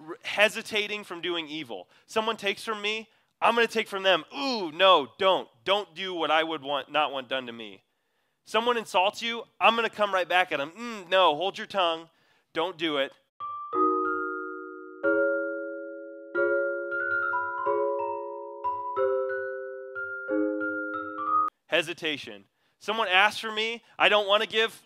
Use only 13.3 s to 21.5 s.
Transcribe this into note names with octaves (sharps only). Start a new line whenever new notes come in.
D6
D#4 F#4 A#4 D#6
F6
E4 G#4 C#5 F6
F4 G#4 C#5 F6
F6
F#6
F6
E6
B5
C6
F4 G#4 C#5 B5
A#5
B5
G4 C5 E6
F#6
F6
D#4 G#4 C5
F6
E6
D6
D#6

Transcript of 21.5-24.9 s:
Hesitation. Someone asks for me, I don't want to give.